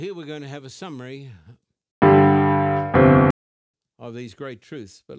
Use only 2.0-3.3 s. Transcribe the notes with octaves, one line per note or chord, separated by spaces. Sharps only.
G2 D3 G3
G1 F2 C3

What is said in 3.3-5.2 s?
of these great truths. But